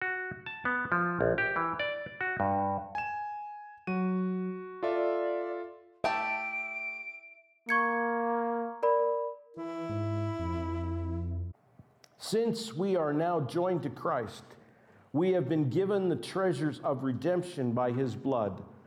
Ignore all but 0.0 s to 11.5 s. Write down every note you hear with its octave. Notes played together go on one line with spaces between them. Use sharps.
F#4
A5
B3
F3
A#1
G4
E3
D5
F#4
G2
G#5 E7
F#3 F#4 D#7
F4 A4 D5 E5
A3 G4 E5 A5 D7
A#3 C#6 G#6 C#7
A#4 D5 B5
E3 E4
G#2
F2